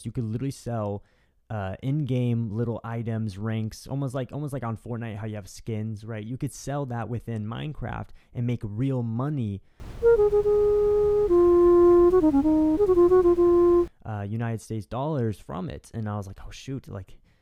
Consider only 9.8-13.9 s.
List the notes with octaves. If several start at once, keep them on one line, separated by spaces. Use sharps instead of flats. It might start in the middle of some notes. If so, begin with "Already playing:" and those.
A#4
G#4
G#4
G#4
F4
F#4
D#4
C#4
D#4
G#4
F#4
F4
F#4
F4
F4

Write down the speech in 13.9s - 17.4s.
uh, United States dollars from it. And I was like, oh shoot, like